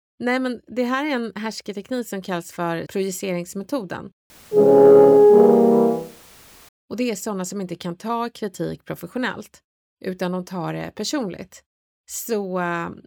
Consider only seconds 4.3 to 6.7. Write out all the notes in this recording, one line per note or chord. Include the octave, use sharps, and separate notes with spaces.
C3 E3 G#3 C#4 G#4
E3 G3 A#3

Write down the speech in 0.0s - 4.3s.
Nej, men det här är en härskarteknik som kallas för projiceringsmetoden.